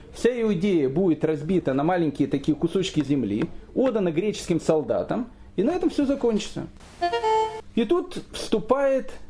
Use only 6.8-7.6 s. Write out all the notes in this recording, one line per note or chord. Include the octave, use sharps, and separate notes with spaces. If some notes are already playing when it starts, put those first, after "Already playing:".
F4
A#4
A4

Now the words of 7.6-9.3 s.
И тут вступает